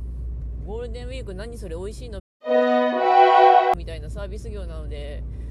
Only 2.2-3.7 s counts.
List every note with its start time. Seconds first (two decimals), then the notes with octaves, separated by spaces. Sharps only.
2.45 B3 D#5
2.97 F#4 B4 E5 G5